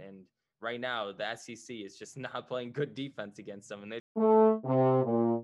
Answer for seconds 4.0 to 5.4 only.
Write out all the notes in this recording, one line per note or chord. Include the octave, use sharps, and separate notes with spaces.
A3
C3
A#2